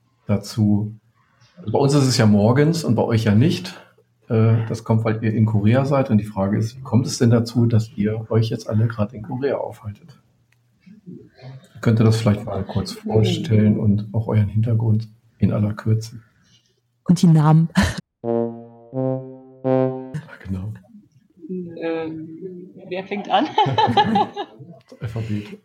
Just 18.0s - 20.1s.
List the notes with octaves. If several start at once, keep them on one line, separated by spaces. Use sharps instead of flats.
A#2
C3
C3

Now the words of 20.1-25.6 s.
Genau. Ähm, wer fängt an? Alphabet.